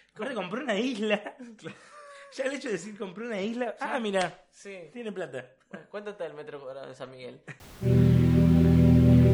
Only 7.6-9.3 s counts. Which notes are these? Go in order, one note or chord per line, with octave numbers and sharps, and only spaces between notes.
E2 B2 G3